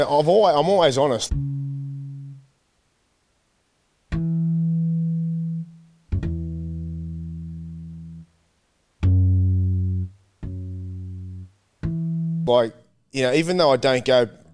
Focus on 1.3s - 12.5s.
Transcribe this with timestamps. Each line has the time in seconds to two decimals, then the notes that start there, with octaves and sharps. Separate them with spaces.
1.31 C#3
4.12 E3
6.12 F#2
6.23 E2
9.03 F#2
10.43 F#2
11.83 E3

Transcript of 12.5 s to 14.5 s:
Like, you know, even though I don't go